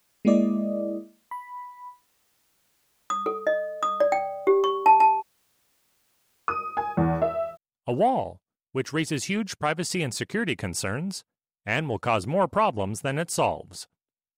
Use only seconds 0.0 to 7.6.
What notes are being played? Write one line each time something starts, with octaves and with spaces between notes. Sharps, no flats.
G#3 A#3 E4 D5 D#5
B5
D#6
A4
D#5
D#6
D5
G5
G4
C#6
A5
A5
D#6
G#5
E2
E5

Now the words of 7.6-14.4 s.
A wall which raises huge privacy and security concerns and will cause more problems than it solves.